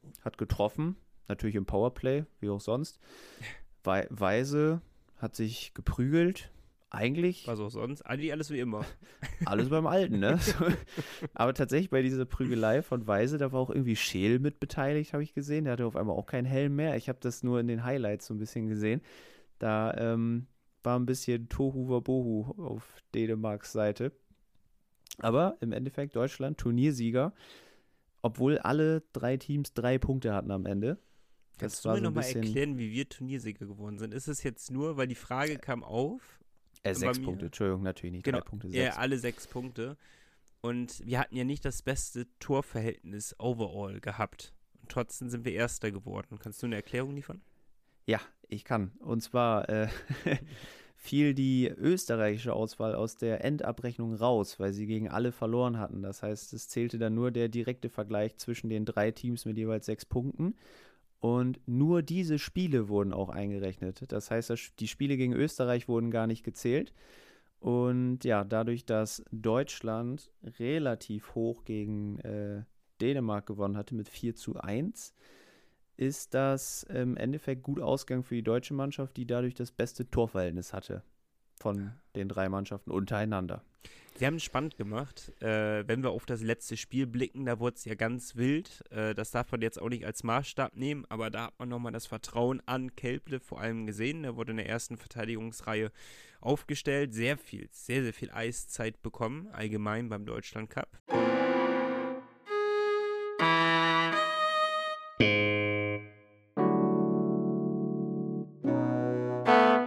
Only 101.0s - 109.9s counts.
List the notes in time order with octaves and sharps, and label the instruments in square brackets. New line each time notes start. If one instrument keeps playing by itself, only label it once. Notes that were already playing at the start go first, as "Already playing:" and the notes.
[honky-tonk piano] A#2 A#4 G#5 [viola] E3 B3 [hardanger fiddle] C4
[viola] G#4
E3
D#5
[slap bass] G#2
[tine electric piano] D3 F#3 G3 A3 E4 F#4
[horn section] B2 [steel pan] C#4 D#4
[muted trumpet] A3 [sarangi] B3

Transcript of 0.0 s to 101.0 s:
hat getroffen, natürlich im Powerplay, wie auch sonst. Wei Weise hat sich geprügelt. Eigentlich Was auch sonst? Eigentlich alles wie immer. alles beim Alten, ne? Aber tatsächlich bei dieser Prügelei von Weise, da war auch irgendwie Scheel mit beteiligt, habe ich gesehen. Der hatte auf einmal auch keinen Helm mehr. Ich habe das nur in den Highlights so ein bisschen gesehen. Da ähm, war ein bisschen Tohu Wabohu auf Dänemarks Seite. Aber im Endeffekt Deutschland Turniersieger. obwohl alle drei Teams drei Punkte hatten am Ende. Kannst du mir so nochmal erklären, wie wir Turniersieger geworden sind? Ist es jetzt nur, weil die Frage kam auf? Äh, sechs Punkte, Entschuldigung, natürlich nicht genau, drei Punkte. Sechs. Ja, alle sechs Punkte. Und wir hatten ja nicht das beste Torverhältnis overall gehabt. Und trotzdem sind wir Erster geworden. Kannst du eine Erklärung liefern? Ja, ich kann. Und zwar äh, fiel die österreichische Auswahl aus der Endabrechnung raus, weil sie gegen alle verloren hatten. Das heißt, es zählte dann nur der direkte Vergleich zwischen den drei Teams mit jeweils sechs Punkten. Und nur diese Spiele wurden auch eingerechnet. Das heißt, die Spiele gegen Österreich wurden gar nicht gezählt. Und ja, dadurch, dass Deutschland relativ hoch gegen äh, Dänemark gewonnen hatte mit 4 zu 1, ist das im Endeffekt gut ausgegangen für die deutsche Mannschaft, die dadurch das beste Torverhältnis hatte von den drei Mannschaften untereinander. Sie haben es spannend gemacht. Äh, wenn wir auf das letzte Spiel blicken, da wurde es ja ganz wild. Äh, das darf man jetzt auch nicht als Maßstab nehmen, aber da hat man nochmal das Vertrauen an Kelble vor allem gesehen. Der wurde in der ersten Verteidigungsreihe aufgestellt. Sehr viel, sehr, sehr viel Eiszeit bekommen, allgemein beim Deutschland Cup.